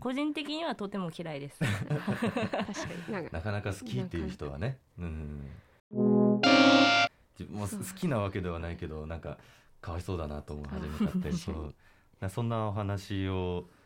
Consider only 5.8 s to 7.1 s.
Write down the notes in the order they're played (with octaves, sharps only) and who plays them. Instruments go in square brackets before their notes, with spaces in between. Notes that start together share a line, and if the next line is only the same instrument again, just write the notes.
[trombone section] B2 G#3
[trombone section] C4 C#4 D#4 [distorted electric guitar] D5 F5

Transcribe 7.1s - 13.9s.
自分も好きなわけではないけどなんかかわいそうだなと思い始めちゃってそう。なそんなお話を